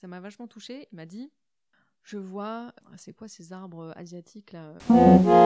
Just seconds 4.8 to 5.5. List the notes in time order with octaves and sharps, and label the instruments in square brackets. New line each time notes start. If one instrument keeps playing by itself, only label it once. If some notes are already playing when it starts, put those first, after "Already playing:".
[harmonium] F2 F3 B3 [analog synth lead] A#3
[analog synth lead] F#3
[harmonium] F3 A#3 F4 G#4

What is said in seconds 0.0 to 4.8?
Ça m'a vachement touché. Il m'a dit, je vois, c'est quoi ces arbres asiatiques là